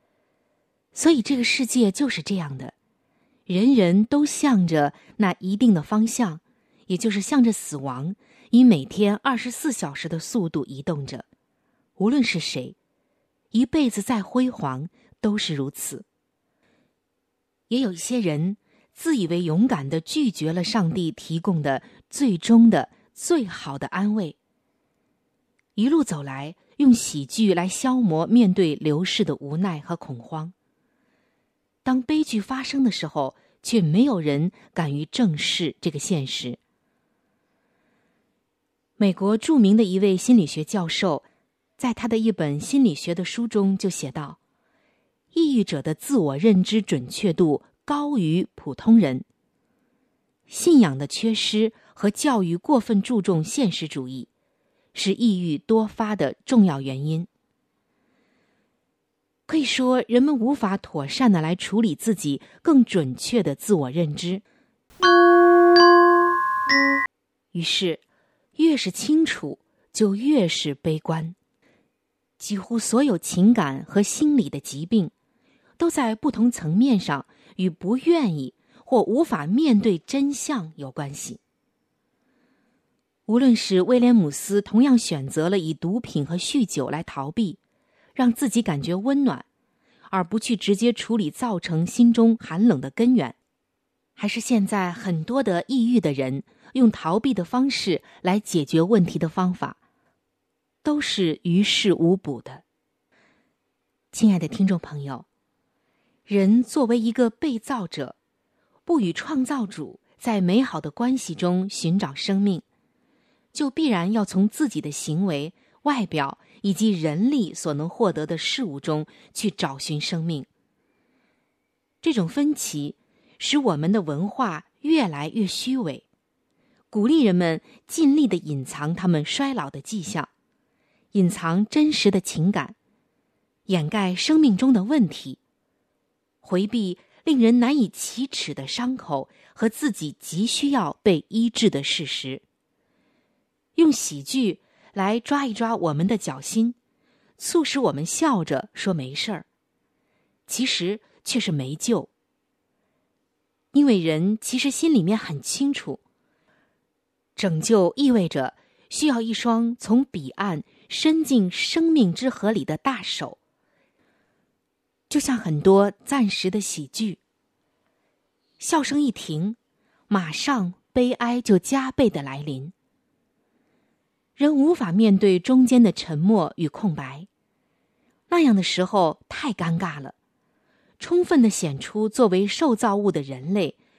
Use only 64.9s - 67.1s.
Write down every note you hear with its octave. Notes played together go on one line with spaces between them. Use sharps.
F4 C#6 F#6 G#6
C6 G#6
C#4 A#6 B6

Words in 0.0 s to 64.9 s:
所以，这个世界就是这样的。人人都向着那一定的方向，也就是向着死亡，以每天二十四小时的速度移动着。无论是谁，一辈子再辉煌，都是如此。也有一些人自以为勇敢的拒绝了上帝提供的最终的最好的安慰，一路走来，用喜剧来消磨面对流逝的无奈和恐慌。当悲剧发生的时候，却没有人敢于正视这个现实。美国著名的一位心理学教授，在他的一本心理学的书中就写道：“抑郁者的自我认知准确度高于普通人。信仰的缺失和教育过分注重现实主义，是抑郁多发的重要原因。”可以说，人们无法妥善的来处理自己更准确的自我认知，